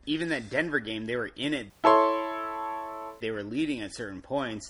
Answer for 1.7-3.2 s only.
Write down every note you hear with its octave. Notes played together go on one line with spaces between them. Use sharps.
E4 A4 C#5 C6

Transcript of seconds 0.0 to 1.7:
Even that Denver game, they were in it.